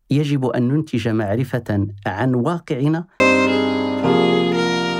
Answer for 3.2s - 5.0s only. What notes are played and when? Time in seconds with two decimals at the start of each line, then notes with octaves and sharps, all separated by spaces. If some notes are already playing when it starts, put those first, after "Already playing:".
Already playing: G2 G3 C4 D#4 C5
3.50 G#4
4.03 C2 C3 F3 A#3 F4 G#4
4.55 A#4